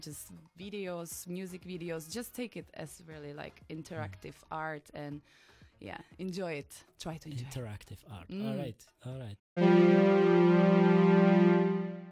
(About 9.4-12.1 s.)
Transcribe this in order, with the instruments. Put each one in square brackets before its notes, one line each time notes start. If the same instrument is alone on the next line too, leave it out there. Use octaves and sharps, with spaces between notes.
[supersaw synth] F3 G3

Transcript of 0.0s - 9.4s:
just videos, music videos, just take it as really like interactive art and yeah, enjoy it. Try to enjoy. it. Interactive art. Mm. All right, all right.